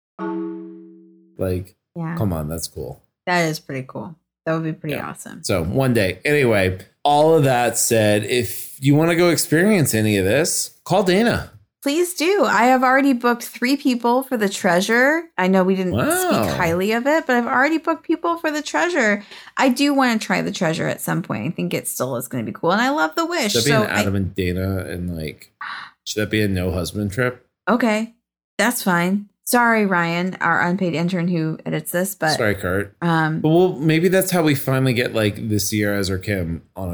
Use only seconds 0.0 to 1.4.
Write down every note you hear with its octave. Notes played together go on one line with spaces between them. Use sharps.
F#3 E4 G#4 A5 C#6